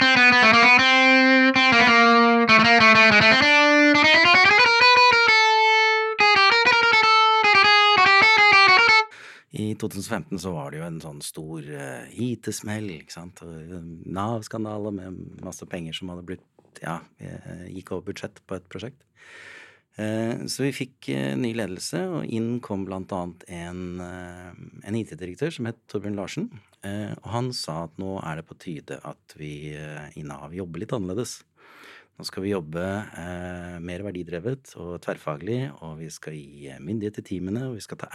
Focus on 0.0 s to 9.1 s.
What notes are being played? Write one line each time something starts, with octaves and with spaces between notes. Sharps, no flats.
C4
B3
B3
A3
A#3
B3
C4
C4
A#3
B3
A#3
A3
A3
A#3
A3
A3
G#3
A3
C4
D4
D4
D#4
E4
F4
F#4
G4
G#4
B4
A#4
B4
B4
A#4
A4
G#4
G4
A#4
B4
A#4
A#4
A4
A4
G#4
G4
G#4
F#4
G4
A4
G#4
G4
F#4
A#4
A4